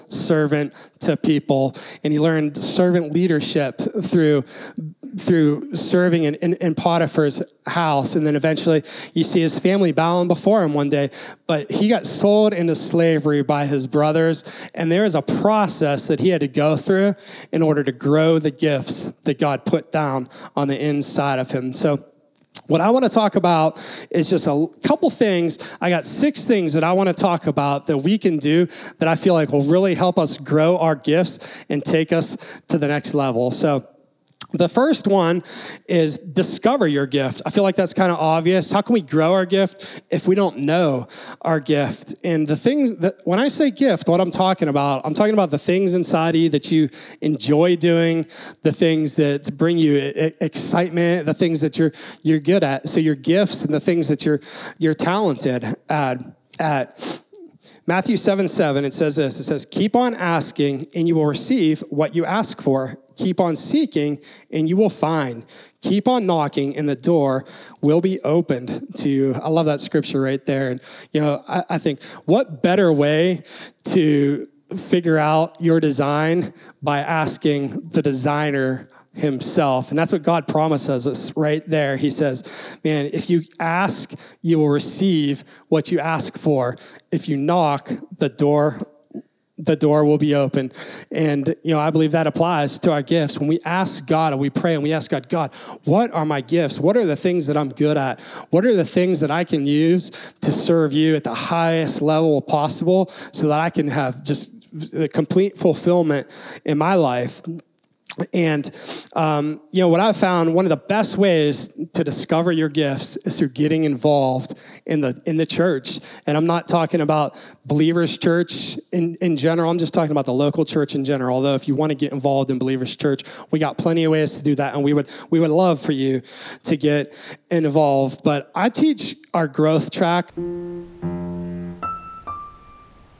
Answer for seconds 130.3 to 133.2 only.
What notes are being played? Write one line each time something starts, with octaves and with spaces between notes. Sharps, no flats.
F3
F2
E6
D6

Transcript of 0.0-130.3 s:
servant to people. And he learned servant leadership through through serving in, in, in, Potiphar's house. And then eventually you see his family bowing before him one day. But he got sold into slavery by his brothers. And there is a process that he had to go through in order to grow the gifts that God put down on the inside of him. So what I want to talk about is just a couple things. I got six things that I want to talk about that we can do that I feel like will really help us grow our gifts and take us to the next level. So, the first one is discover your gift. I feel like that's kind of obvious. How can we grow our gift if we don't know our gift? And the things that, when I say gift, what I'm talking about, I'm talking about the things inside you that you enjoy doing, the things that bring you excitement, the things that you're, you're good at. So your gifts and the things that you're, you're talented at. at. Matthew 7 7, it says this it says, Keep on asking, and you will receive what you ask for. Keep on seeking, and you will find. Keep on knocking, and the door will be opened to you. I love that scripture right there. And, you know, I, I think what better way to figure out your design by asking the designer himself. And that's what God promises us right there. He says, Man, if you ask, you will receive what you ask for. If you knock, the door the door will be open. And, you know, I believe that applies to our gifts. When we ask God and we pray and we ask God, God, what are my gifts? What are the things that I'm good at? What are the things that I can use to serve you at the highest level possible so that I can have just the complete fulfillment in my life? And, um, you know, what I've found one of the best ways to discover your gifts is through getting involved in the, in the church. And I'm not talking about Believers Church in, in general, I'm just talking about the local church in general. Although, if you want to get involved in Believers Church, we got plenty of ways to do that. And we would, we would love for you to get involved. But I teach our growth track